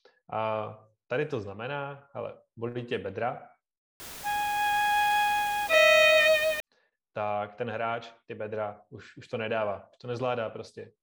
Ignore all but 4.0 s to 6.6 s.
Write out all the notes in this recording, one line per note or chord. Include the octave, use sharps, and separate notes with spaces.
G#5
D#5 E5